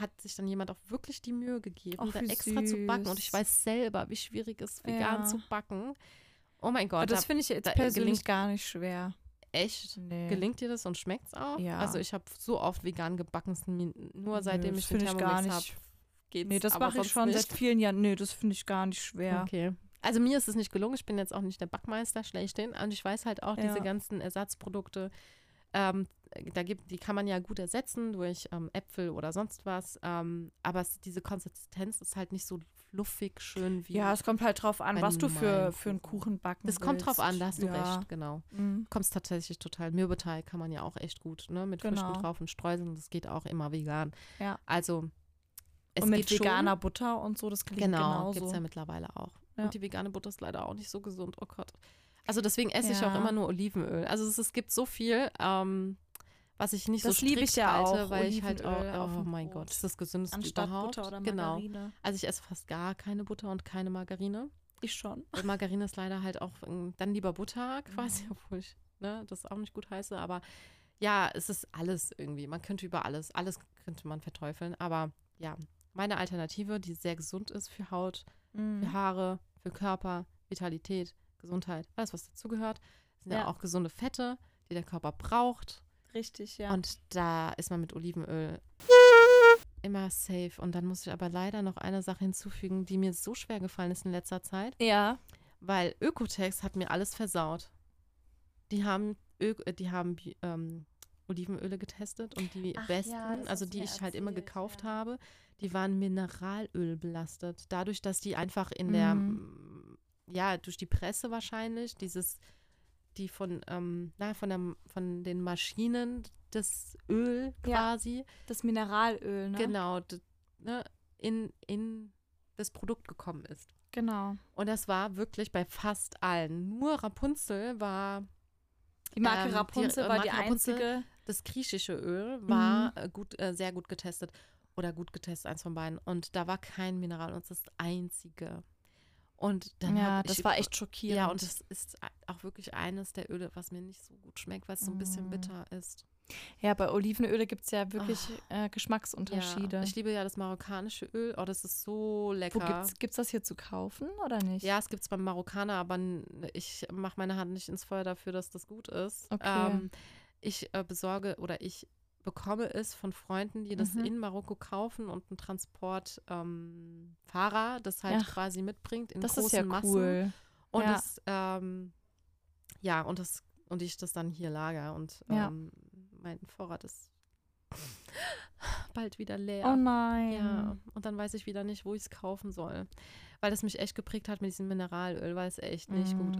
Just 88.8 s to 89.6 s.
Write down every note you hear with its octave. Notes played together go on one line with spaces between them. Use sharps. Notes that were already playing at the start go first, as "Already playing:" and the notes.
B4
A#4
B4
A#4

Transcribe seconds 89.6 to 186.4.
immer safe. Und dann muss ich aber leider noch eine Sache hinzufügen, die mir so schwer gefallen ist in letzter Zeit, ja. weil Ökotex hat mir alles versaut. Die haben, Ö äh, die haben ähm, Olivenöle getestet und die Ach besten, ja, also die ich mir halt immer erzählt, gekauft ja. habe, die waren Mineralöl belastet. Dadurch, dass die einfach in der, Mhm. ja, durch die Presse wahrscheinlich, dieses, die von, ähm, na, von, der, von den Maschinen das Öl Ja. quasi, Das Mineralöl, ne? genau, ne, in, in das Produkt gekommen ist. Genau. Und das war wirklich bei fast allen. Nur Rapunzel war Die Marke Ähm, die, Rapunzel äh, war Marke die Rapunzel- einzige. Das griechische Öl war Mhm. äh, gut, äh, sehr gut getestet. Oder gut getestet, eins von beiden. Und da war kein Mineral und das ist das einzige. Und dann Ja, das ich, war echt schockierend. Ja, und das ist auch wirklich eines der Öle, was mir nicht so gut schmeckt, weil es so ein bisschen Mhm. bitter ist. Ja, bei Olivenöle gibt es ja wirklich äh, Geschmacksunterschiede. Ja, ich liebe ja das marokkanische Öl. Oh, das ist so Wo lecker. gibt's, gibt's das hier zu kaufen oder nicht? Ja, es gibt es beim Marokkaner, aber ich mache meine Hand nicht ins Feuer dafür, dass das gut ist. Okay. Ähm, ich äh, besorge oder ich bekomme es von Freunden, die das Mhm. in Marokko kaufen und ein Transportfahrer ähm, das halt Ach, quasi mitbringt in das großen ist ja Massen. cool. Und Ja. das, ähm, ja, und das, und ich das dann hier lager und Ja. ähm, mein Vorrat ist bald wieder leer. Oh nein. Ja, und dann weiß ich wieder nicht, wo ich es kaufen soll. Weil das mich echt geprägt hat mit diesem Mineralöl, weil es echt nicht Mm, gut